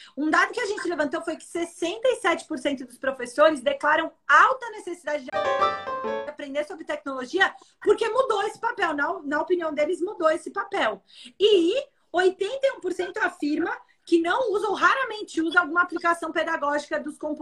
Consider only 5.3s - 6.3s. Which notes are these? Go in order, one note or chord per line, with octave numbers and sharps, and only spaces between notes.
D5 D#5 G5
G4 C5 C#5 G5
G4 D5 D6 E6
C5
A3 C#5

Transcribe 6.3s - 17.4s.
aprender sobre tecnologia porque mudou esse papel. Na, na opinião deles, mudou esse papel. E 81% afirma que não usam, raramente usam alguma aplicação pedagógica dos,